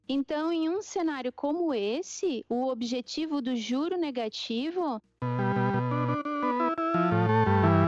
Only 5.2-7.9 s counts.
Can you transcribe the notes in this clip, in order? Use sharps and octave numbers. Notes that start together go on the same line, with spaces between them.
B2
G3
B2
B2
D4
D4
D4
B3
E4
E4
F3
A2
A3
G2
E3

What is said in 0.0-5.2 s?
Então, em um cenário como esse, o objetivo do juro negativo